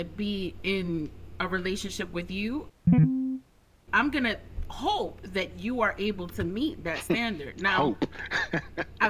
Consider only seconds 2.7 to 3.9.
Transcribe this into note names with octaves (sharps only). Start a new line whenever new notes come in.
F3
B3
D#3
C4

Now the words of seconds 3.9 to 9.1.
I'm to hope that you are able to meet that standard. Now. I